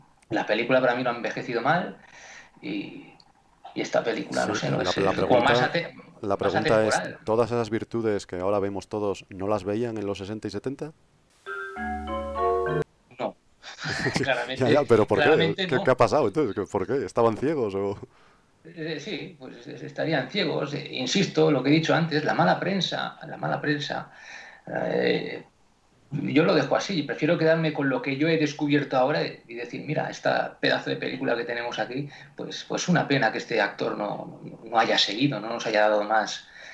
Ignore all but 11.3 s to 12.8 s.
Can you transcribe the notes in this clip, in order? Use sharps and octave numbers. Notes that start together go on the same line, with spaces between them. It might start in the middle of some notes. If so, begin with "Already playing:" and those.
G4 E6 F6 G6
D2 A3 F#5 G#6
E4 C#5 C6
F#4 A#4 F5 A5 C#6
D#3 C4 F4 A4